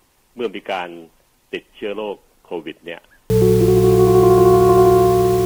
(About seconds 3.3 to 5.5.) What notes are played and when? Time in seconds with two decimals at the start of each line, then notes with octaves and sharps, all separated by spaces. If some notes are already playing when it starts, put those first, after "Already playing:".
Already playing: A#1 A#2 F#3 A4
3.42 F#4
3.61 F4
3.68 F#4
3.76 F4
3.84 F#4
3.91 F4
3.99 F#4
4.07 F4
4.15 F#4
4.23 F4
4.30 F#4
4.38 F4
4.46 F#4
4.54 F4
4.61 F#4
4.69 F4
4.78 F#4
4.85 F4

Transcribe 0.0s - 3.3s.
เมื่อมีการติดเชื้อโรคโควิด เนี่ย